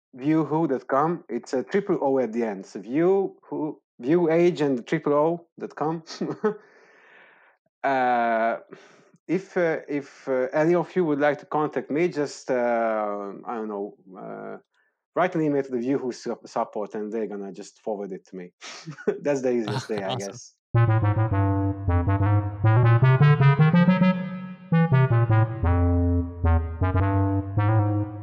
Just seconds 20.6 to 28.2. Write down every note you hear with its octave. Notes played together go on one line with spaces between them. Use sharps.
A#2
A2
G#2
A2
G2
F2
G2
G2
G#2
A2
B2
A#2
C3
D3
C#3
D#3
F3
F#3
F#3
E3
C3
A#2
A2
E2
F2
E2
F#2
F#2
G2
G#2
A2
G#2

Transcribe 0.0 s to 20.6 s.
viewwho.com. It's a triple O at the end. So view who view age and triple O dot com. uh, if uh, if uh, any of you would like to contact me, just uh, I don't know, uh, write an email to the ViewWho su- support, and they're gonna just forward it to me. That's the easiest way, I guess.